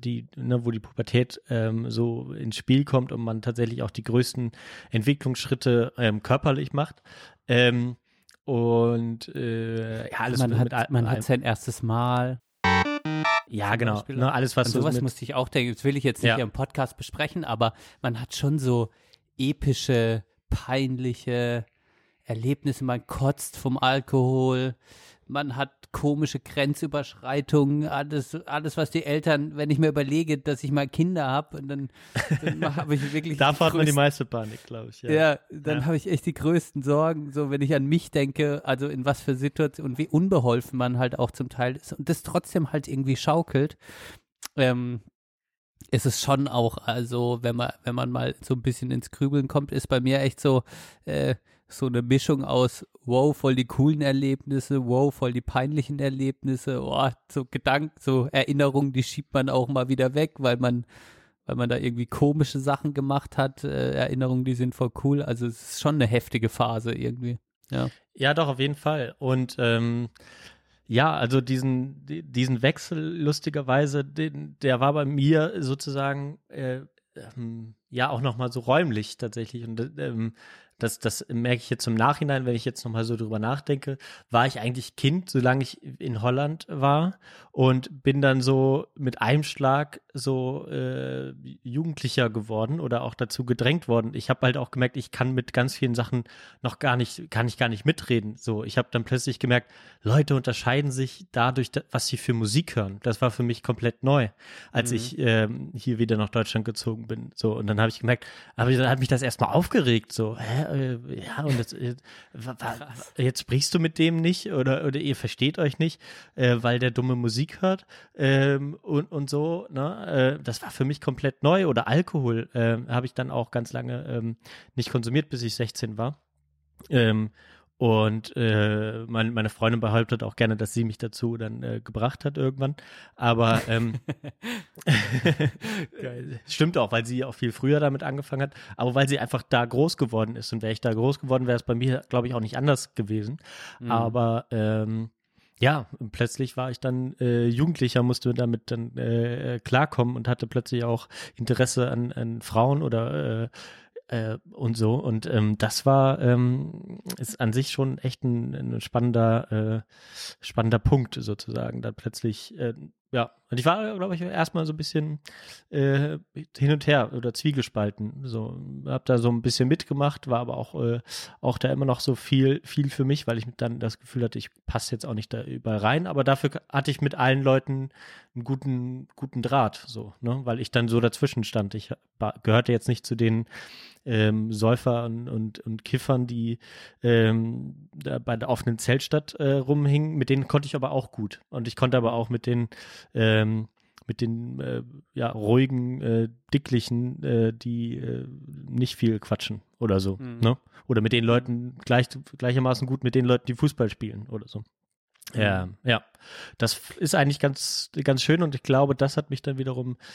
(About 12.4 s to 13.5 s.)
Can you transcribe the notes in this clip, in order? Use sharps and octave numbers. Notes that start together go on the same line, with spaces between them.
F#2 A4 G5 A#5 B5 C#6
D4
D#3
E5 A5 A#5 D6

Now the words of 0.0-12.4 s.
die, ne, wo die Pubertät ähm, so ins Spiel kommt und man tatsächlich auch die größten Entwicklungsschritte ähm, körperlich macht. Ähm, und äh, ja, alles man mit, hat, man hat sein erstes Mal.